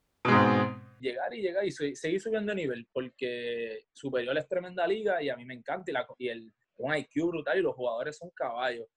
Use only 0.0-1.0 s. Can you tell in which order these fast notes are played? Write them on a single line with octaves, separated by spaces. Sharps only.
B2 G#3 G#2 C4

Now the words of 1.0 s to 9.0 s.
llegar y llegar y seguir subiendo de nivel, porque Superior es tremenda liga y a mí me encanta y, la, y el, un IQ brutal y los jugadores son caballos.